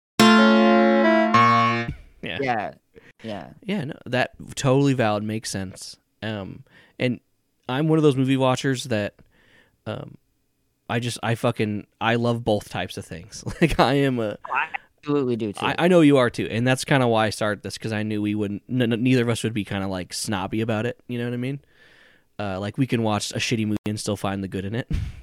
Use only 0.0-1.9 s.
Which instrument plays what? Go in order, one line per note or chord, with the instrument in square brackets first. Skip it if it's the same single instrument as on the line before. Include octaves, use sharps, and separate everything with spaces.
[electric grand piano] A3 [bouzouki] F4
[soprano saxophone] C#4
E4
[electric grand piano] A#2 [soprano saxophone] C#6